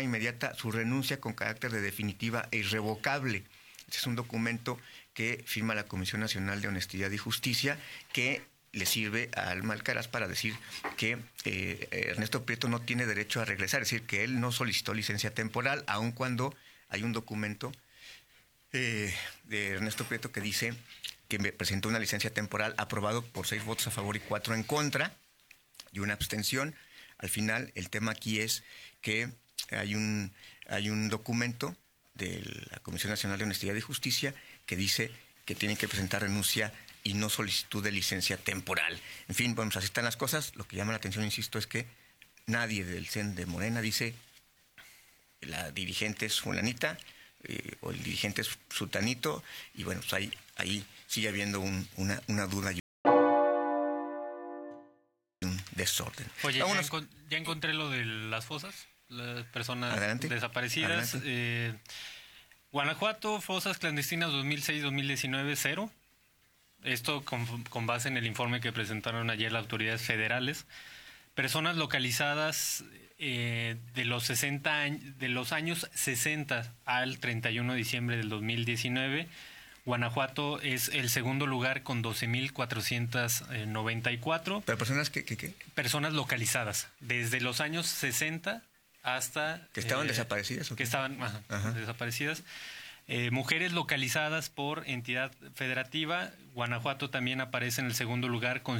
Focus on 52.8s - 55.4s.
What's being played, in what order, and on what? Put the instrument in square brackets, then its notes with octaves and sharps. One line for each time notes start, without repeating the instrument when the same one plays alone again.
[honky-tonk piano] D4 F4 B4 G#5 B5 C#6